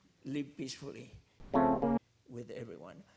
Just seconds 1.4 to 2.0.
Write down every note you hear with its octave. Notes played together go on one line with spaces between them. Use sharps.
C#3 F3 A3 C4
C#3 A#3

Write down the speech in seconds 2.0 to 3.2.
with everyone.